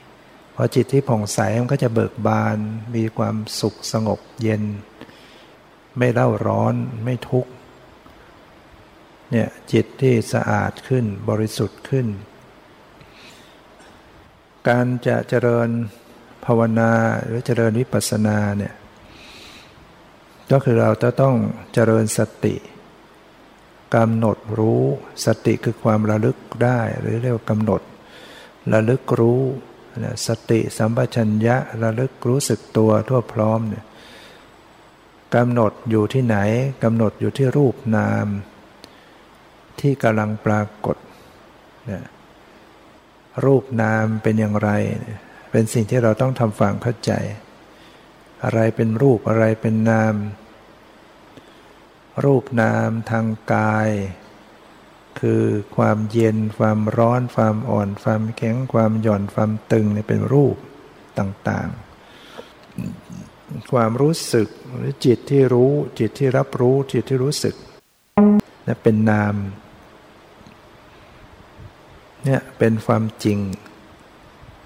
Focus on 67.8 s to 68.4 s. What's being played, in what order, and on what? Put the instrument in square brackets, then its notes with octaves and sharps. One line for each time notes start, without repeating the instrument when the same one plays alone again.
[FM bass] G#3